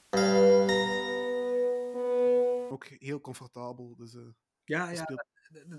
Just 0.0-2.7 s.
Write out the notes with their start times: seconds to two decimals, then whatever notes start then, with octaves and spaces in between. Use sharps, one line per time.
0.13 G2 B4 F5
0.69 B3 A#5
1.95 B3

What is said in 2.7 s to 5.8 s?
ook heel comfortabel. Dus, eh, ja, dat ja speelt- dat,